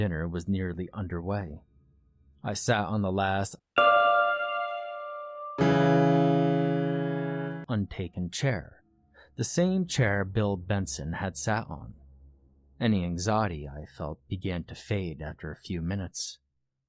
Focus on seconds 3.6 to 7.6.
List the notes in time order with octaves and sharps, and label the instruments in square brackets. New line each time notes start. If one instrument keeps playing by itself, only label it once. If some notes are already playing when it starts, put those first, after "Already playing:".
[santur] D5 [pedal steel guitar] F5
[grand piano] C#3 E3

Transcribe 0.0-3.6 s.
dinner was nearly underway. I sat on the last